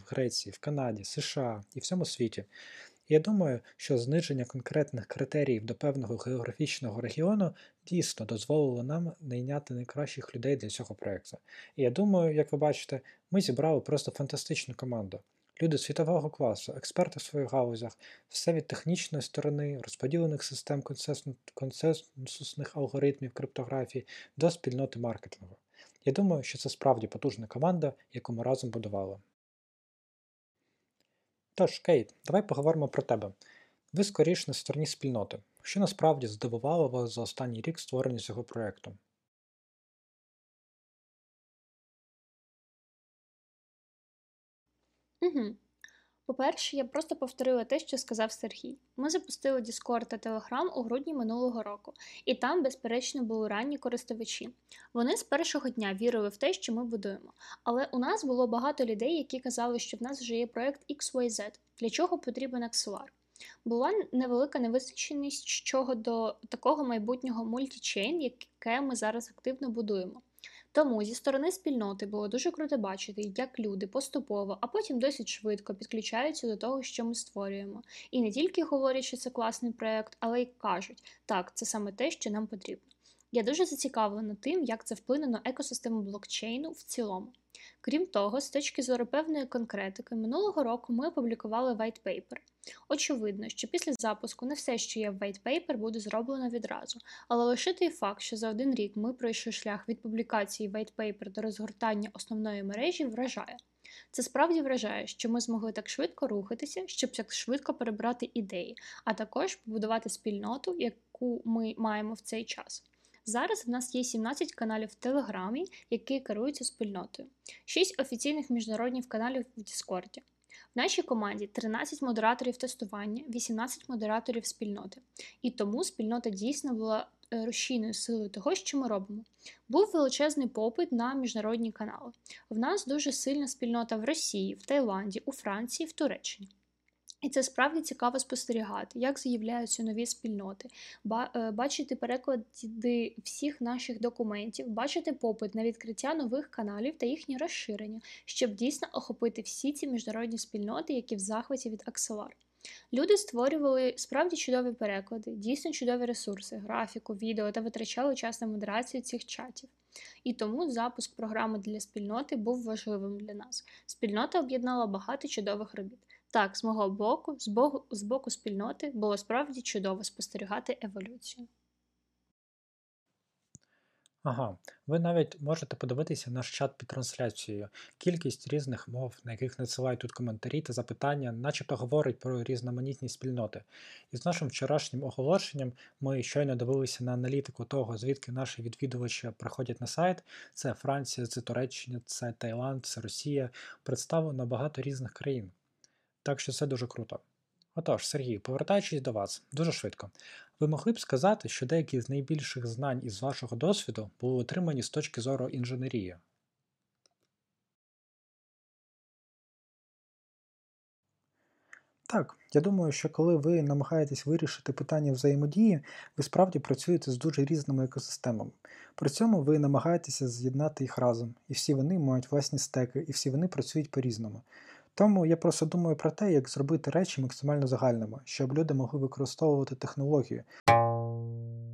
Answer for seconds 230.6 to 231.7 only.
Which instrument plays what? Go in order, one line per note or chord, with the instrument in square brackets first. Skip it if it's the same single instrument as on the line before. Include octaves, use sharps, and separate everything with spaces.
[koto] A#2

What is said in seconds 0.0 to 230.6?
Греції, в Канаді, США і всьому світі. Я думаю, що зниження конкретних критеріїв до певного географічного регіону дійсно дозволило нам найняти найкращих людей для цього проєкту. І я думаю, як ви бачите, ми зібрали просто фантастичну команду. Люди світового класу, експерти в своїх галузях, все від технічної сторони, розподілених систем консенсусних алгоритмів криптографії до спільноти маркетингу. Я думаю, що це справді потужна команда, яку ми разом будували. Тож, Кейт, давай поговоримо про тебе. Ви скоріш на стороні спільноти. Що насправді здивувало вас за останній рік створення цього проєкту? Угу. По-перше, я просто повторила те, що сказав Сергій. Ми запустили Discord та Telegram у грудні минулого року, і там, безперечно, були ранні користувачі. Вони з першого дня вірили в те, що ми будуємо. Але у нас було багато людей, які казали, що в нас вже є проект XYZ, для чого потрібен Axelar. Була невелика невизначеність щодо такого майбутнього мультічейн, яке ми зараз активно будуємо. Тому зі сторони спільноти було дуже круто бачити, як люди поступово, а потім досить швидко підключаються до того, що ми створюємо. І не тільки говорять, що це класний проект, але й кажуть, так, це саме те, що нам потрібно. Я дуже зацікавлена тим, як це вплине на екосистему блокчейну в цілому. Крім того, з точки зору певної конкретики, минулого року ми опублікували white paper. Очевидно, що після запуску не все, що є в white paper, буде зроблено відразу, але лише той факт, що за один рік ми пройшли шлях від публікації white paper до розгортання основної мережі, вражає. Це справді вражає, що ми змогли так швидко рухатися, щоб так швидко перебрати ідеї, а також побудувати спільноту, яку ми маємо в цей час. Зараз в нас є 17 каналів в Телеграмі, які керуються спільнотою, 6 офіційних міжнародних каналів в Діскорді. В нашій команді 13 модераторів тестування, 18 модераторів спільноти. І тому спільнота дійсно була рушійною силою того, що ми робимо. Був величезний попит на міжнародні канали. В нас дуже сильна спільнота в Росії, в Таїланді, у Франції, в Туреччині. І це справді цікаво спостерігати, як з'являються нові спільноти, бачити переклади всіх наших документів, бачити попит на відкриття нових каналів та їхнє розширення, щоб дійсно охопити всі ці міжнародні спільноти, які в захваті від Axelar. Люди створювали справді чудові переклади, дійсно чудові ресурси, графіку, відео та витрачали час на модерацію цих чатів. І тому запуск програми для спільноти був важливим для нас. Спільнота об'єднала багато чудових робіт. Так, з мого боку, з боку, з боку спільноти, було справді чудово спостерігати еволюцію. Ага, ви навіть можете подивитися наш чат під трансляцією. Кількість різних мов, на яких надсилають тут коментарі та запитання, начебто говорить про різноманітні спільноти. І з нашим вчорашнім оголошенням ми щойно дивилися на аналітику того, звідки наші відвідувачі приходять на сайт. Це Франція, це Туреччина, це Таїланд, це Росія. Представлено багато різних країн. Так що це дуже круто. Отож, Сергій, повертаючись до вас дуже швидко, ви могли б сказати, що деякі з найбільших знань із вашого досвіду були отримані з точки зору інженерії? Так, я думаю, що коли ви намагаєтесь вирішити питання взаємодії, ви справді працюєте з дуже різними екосистемами. При цьому ви намагаєтеся з'єднати їх разом, і всі вони мають власні стеки, і всі вони працюють по-різному. Тому я просто думаю про те, як зробити речі максимально загальними, щоб люди могли використовувати технологію,